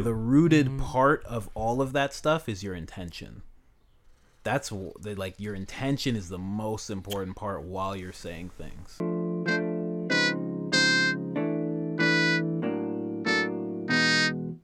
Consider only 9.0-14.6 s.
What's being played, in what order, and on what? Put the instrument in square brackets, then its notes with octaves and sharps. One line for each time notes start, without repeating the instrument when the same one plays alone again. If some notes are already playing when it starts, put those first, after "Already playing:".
Already playing: [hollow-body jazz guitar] F3 A3 D4
[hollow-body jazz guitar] F3 A3 D4 [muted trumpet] C5
[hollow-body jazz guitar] C#3 F3 G#3 C4 D#4 [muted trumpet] B4
[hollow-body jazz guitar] C#3 F3 G#3 C4 D#4 [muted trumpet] C5
[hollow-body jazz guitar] E3 A3 D4
[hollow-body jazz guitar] E3 A3 D4 [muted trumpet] B4
[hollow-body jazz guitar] A2 F#3 A#3 D4
[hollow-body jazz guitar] A2 F#3 A#3 D4 [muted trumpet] A4
[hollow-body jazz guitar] E2 B2 G#3 B3 [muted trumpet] D#4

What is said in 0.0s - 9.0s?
The rooted Mm-hmm. part of all of that stuff is your intention. That's the, like your intention is the most important part while you're saying things.